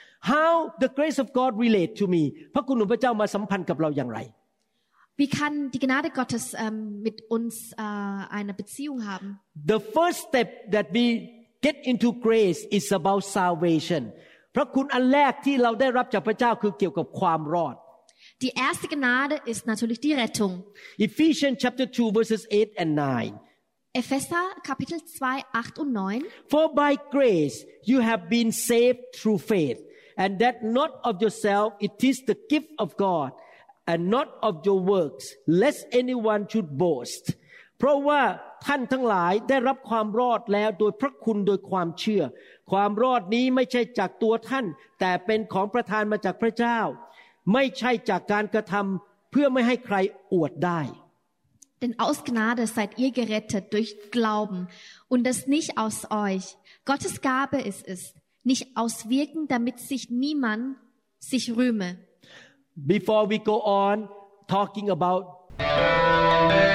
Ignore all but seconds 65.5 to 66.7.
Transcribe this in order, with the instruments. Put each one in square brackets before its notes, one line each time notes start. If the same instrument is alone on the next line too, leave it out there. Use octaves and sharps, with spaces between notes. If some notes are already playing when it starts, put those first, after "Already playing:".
[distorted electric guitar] D3 [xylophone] E5
[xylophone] D5
[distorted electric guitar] E3 [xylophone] C5
[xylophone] C5
D5
E5
[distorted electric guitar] G3 [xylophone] D5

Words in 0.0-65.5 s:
How the grace of God relate to me พระคุณของพระเจ้ามาสัมพันธ์กับเราอย่างไร Wie kann die Gnade Gottes ähm, mit uns äh, eine Beziehung haben? The first step that we get into grace is about salvation พระคุณอันแรกที่เราได้รับจากพระเจ้าคือเกี่ยวกับความรอด Die erste Gnade ist natürlich die Rettung. Ephesians chapter 2 verses 8 and 9 Epheser Kapitel 2, 8 und 9. For by grace you have been saved through faith, and that not of yourself, it is the gift of God, and not of your works, lest anyone should boast. เพราะว่าท่านทั้งหลายได้รับความรอดแล้วโดยพระคุณโดยความเชื่อความรอดนี้ไม่ใช่จากตัวท่านแต่เป็นของประทานมาจากพระเจ้าไม่ใช่จากการกระทำเพื่อไม่ให้ใครอวดได้ Denn aus Gnade seid ihr gerettet durch Glauben und das nicht aus euch. Gottes Gabe ist es, nicht aus Wirken, damit sich niemand sich rühme. Before we go on talking about